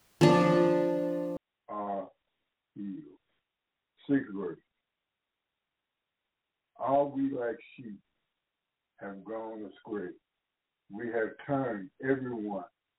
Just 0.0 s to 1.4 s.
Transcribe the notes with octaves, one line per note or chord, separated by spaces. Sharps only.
F3 D4